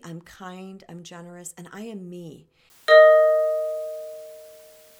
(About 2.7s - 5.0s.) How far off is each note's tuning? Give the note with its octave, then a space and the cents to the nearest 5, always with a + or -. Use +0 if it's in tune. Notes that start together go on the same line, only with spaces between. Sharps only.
A#4 -25 D#5 +0 D#6 +0